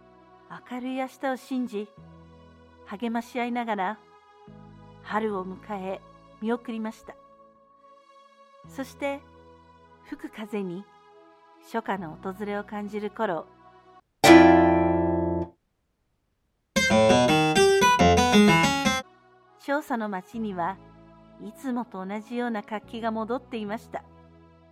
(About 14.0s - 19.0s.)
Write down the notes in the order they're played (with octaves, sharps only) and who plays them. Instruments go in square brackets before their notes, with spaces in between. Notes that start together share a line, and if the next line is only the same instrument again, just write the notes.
[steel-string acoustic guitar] F2 E4 F4 D5 E5 G5
[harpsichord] C5
A2
B2
D#3
G4
B4
F2
B3
G#3
E3
C#4
C4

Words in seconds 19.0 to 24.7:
調査の町にはいつもと同じような活気が戻っていました。